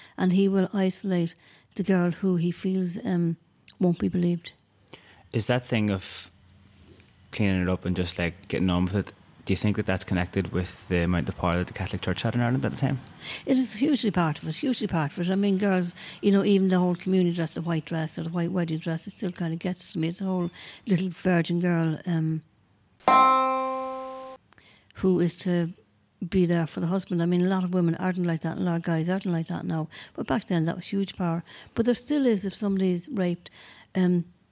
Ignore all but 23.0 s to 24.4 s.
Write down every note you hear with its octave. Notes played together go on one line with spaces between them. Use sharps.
C4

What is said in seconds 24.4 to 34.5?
who is to be there for the husband. I mean, a lot of women aren't like that, and a lot of guys aren't like that now. But back then, that was huge power. But there still is if somebody's raped. Um,